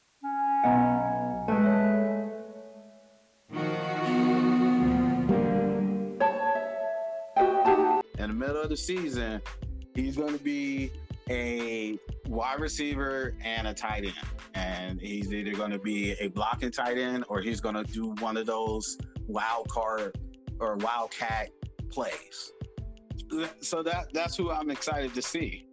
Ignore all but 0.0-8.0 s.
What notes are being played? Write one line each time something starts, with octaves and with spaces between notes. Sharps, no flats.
C#4
B1 B3 D#5 F#5 A#5
G#3 A3 B4 A5
C#5 E5
D#3 F3 F#4
B3
D2 A#2 F3
D3 G3 A#3
C#5 A5
E5
F#4 B4 D#5 G5
D#4 G4 F#5 A5